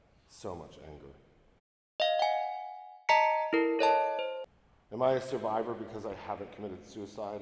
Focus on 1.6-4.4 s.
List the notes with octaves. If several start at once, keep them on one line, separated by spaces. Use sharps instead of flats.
D#5 F5
F#5 G#5
D#5 A5 A#5 B6 C#7
E4 A4 A#4
A4 C#5 D#5 A5
C5